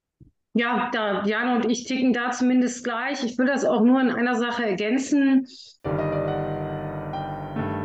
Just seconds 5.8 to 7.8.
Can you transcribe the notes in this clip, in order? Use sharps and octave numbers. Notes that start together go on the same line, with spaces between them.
G1 G2 D#3 G3 D5
D#5
D5
F#5
G5
G2 D#3 A3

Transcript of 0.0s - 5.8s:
Ja, da Jana und ich ticken da zumindest gleich. Ich will das auch nur in einer Sache ergänzen.